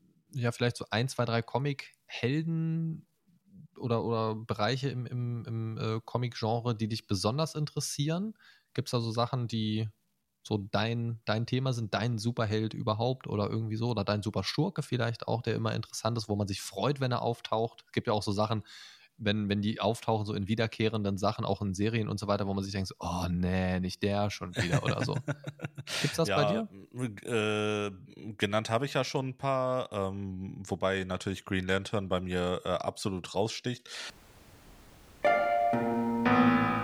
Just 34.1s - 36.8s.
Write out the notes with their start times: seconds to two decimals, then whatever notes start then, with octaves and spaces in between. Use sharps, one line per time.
35.25 D5 F5
35.73 A#2
36.25 A1 B3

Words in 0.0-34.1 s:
ja, vielleicht so ein, zwei, drei Comic-Helden oder, oder Bereiche im, im, im äh, Comic-Genre, die dich besonders interessieren? Gibt's da so Sachen, die so dein, dein Thema sind, dein Superheld überhaupt oder irgendwie so, oder dein Superschurke vielleicht auch, der immer interessant ist, wo man sich freut, wenn er auftaucht? Es gibt ja auch so Sachen, wenn, wenn die auftauchen, so in wiederkehrenden Sachen, auch in Serien und so weiter, wo man sich denkt, so, oh nee, nicht der schon wieder oder so. Gibt's das bei dir? Äh, genannt habe ich ja schon ein paar, ähm, wobei natürlich Green Lantern bei mir äh, absolut raussticht.